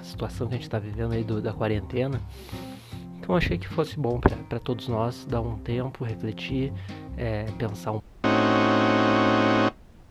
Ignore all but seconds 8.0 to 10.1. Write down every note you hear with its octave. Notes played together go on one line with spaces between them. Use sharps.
A2 C4 C#4 D#4 F#4